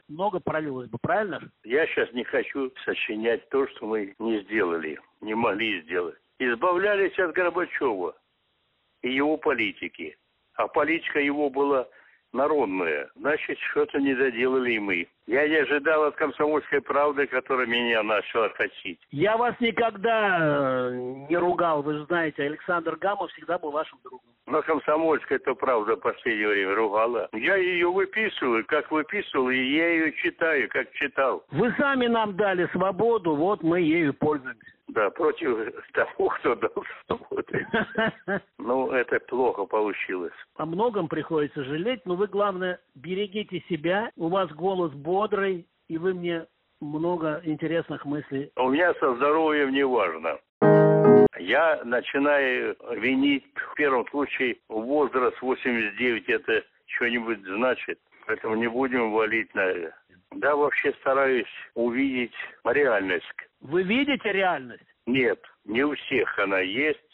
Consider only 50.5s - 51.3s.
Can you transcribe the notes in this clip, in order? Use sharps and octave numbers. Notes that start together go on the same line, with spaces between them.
D#3 G#3 D#4
B2 G#3 D#4 G#4